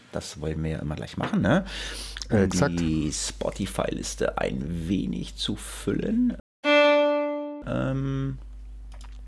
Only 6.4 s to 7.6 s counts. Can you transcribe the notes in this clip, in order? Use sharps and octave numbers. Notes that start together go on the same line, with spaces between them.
D4